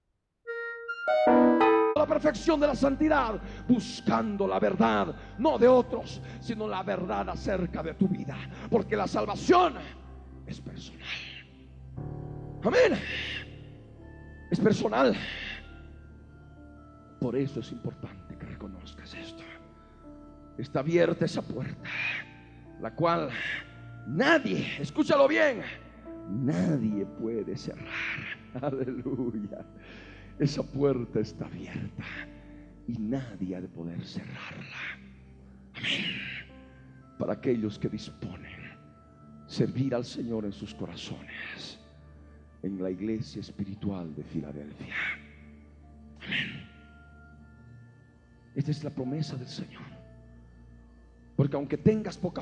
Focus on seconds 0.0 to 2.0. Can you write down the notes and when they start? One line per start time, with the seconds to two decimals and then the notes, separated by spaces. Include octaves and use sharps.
0.47 A#4
0.88 F6
1.08 D#5 F#5
1.27 B3 D4 E4 A#4
1.61 A4 G5 B5 D#6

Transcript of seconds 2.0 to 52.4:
la perfección de la santidad, buscando la verdad, no de otros, sino la verdad acerca de tu vida. Porque la salvación es personal. Amén. Es personal. Por eso es importante que reconozcas esto. Está abierta esa puerta, la cual nadie, escúchalo bien, nadie puede cerrar. Aleluya. Esa puerta está abierta y nadie ha de poder cerrarla. Amén. Para aquellos que disponen servir al Señor en sus corazones, en la iglesia espiritual de Filadelfia. Amén. Esta es la promesa del Señor. Porque aunque tengas poca